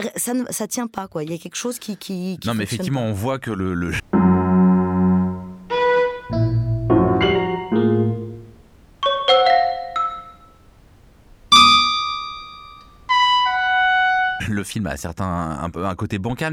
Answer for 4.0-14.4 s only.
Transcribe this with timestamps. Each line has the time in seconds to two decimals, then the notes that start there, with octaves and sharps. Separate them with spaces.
4.13 F#2
5.70 B4
6.30 A1 A#2 E4
6.90 F#2 A2 F3 F#4
7.21 G3 F6 C7 F#7
7.35 A#5
7.72 A2 A#3 F4 G#4
9.03 C#5 C#6
9.28 C5 F#5 E6
9.46 F5 A#6
9.96 E6
11.52 D6 D#6
13.10 B5
13.47 F#5